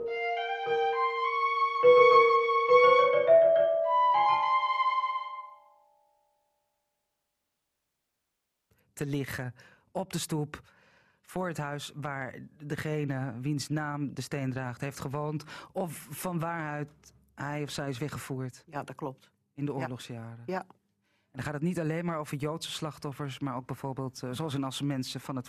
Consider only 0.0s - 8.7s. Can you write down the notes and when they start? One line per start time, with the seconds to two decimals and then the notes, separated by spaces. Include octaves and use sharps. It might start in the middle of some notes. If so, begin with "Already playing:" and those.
Already playing: A#4
0.08 F5
0.37 G5
0.66 A#4 G5
0.96 C6
1.24 C#6
1.83 B4 C#6
1.97 A#4
2.11 A#4
2.41 C#6
2.69 B4 C#6
2.83 C5
2.99 C#5
3.13 D5
3.27 E5
3.42 D5
3.56 D5
3.86 B5
4.14 G#5 C6
4.29 A5
4.43 C6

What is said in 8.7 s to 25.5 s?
te liggen, op de stoep voor het huis waar degene wiens naam de steen draagt heeft gewoond... of van waaruit hij of zij is weggevoerd. Ja, dat klopt. In de oorlogsjaren. Ja. En dan gaat het niet alleen maar over Joodse slachtoffers... maar ook bijvoorbeeld, uh, zoals in Assen mensen van het